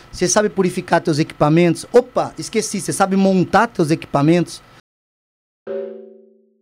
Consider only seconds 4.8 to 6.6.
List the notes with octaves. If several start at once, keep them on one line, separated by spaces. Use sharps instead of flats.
A3 F#4 G4 B4 C#5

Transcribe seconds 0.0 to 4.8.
Você sabe purificar teus equipamentos? Opa, esqueci, você sabe montar teus equipamentos?